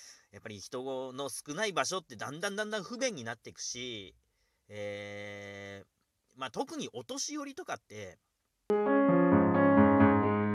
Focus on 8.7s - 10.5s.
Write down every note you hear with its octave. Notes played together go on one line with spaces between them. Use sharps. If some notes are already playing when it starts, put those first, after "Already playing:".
Already playing: G#3 G#4
C#4
F3
G#2
C#4
G#2
G#2
G#3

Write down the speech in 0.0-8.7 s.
やっぱり人の少ない場所ってだんだんだんだん不便になっていくし、えー、まあ特にお年寄りとかって、